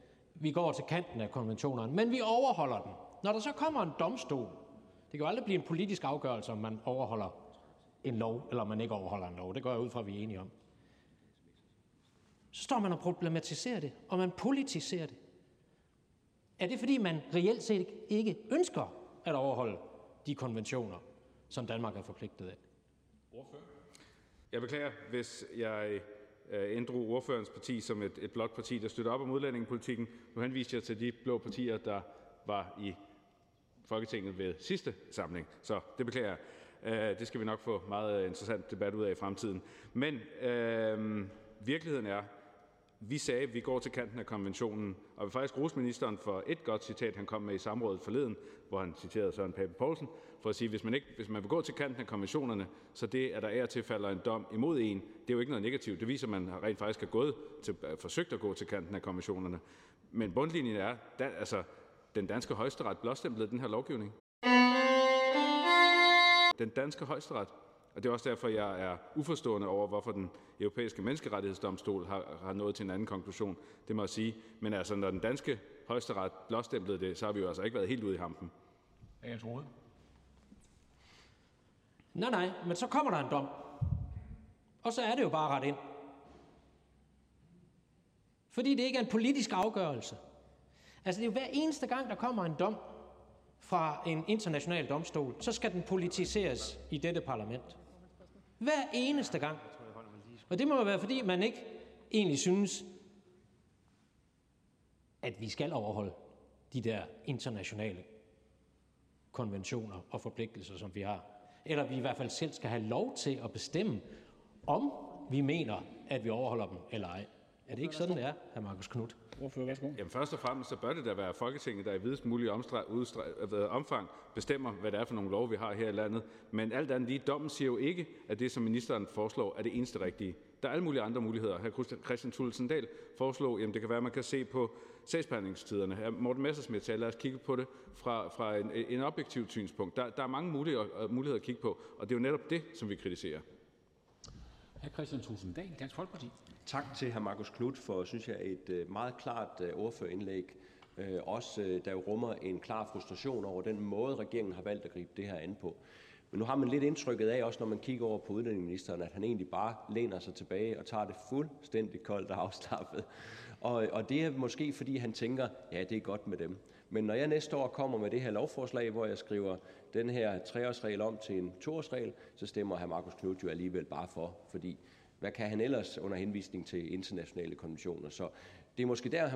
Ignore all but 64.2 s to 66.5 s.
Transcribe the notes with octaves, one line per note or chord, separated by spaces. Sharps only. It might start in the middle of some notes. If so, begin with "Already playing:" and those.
B3
C4
D4
F4
F4